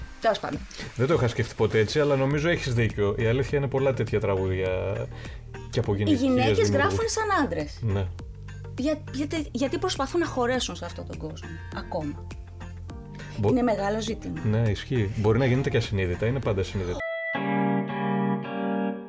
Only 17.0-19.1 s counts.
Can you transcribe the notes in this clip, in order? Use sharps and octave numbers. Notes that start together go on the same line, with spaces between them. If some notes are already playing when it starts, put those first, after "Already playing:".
Already playing: E5
C#3 G3 A#3 C#4
C#3 G3 A#3 C#4
G3 A#3 C#4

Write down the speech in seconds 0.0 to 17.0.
Τέλος πάντων. Δεν το είχα σκεφτεί ποτέ έτσι, αλλά νομίζω έχεις δίκιο. Η αλήθεια είναι πολλά τέτοια τραγούδια και από γυναίκες. Οι γυναίκε γράφουν σαν άντρες. Ναι. Για, γιατί, γιατί προσπαθούν να χωρέσουν σε αυτόν τον κόσμο. Ακόμα. Είναι μεγάλο ζήτημα. Ναι, ισχύει. Μπορεί να γίνεται και ασυνείδητα, είναι πάντα ασυνείδητο.